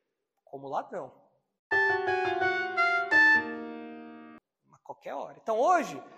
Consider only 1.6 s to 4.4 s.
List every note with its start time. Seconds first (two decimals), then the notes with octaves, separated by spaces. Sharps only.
1.71 G4 A5
1.89 F#4
2.07 F#4 G#5
2.25 F4
2.41 F#4 F#5
2.77 F5
3.12 D#4 A5
3.35 A#3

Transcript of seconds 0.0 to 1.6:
Como ladrão.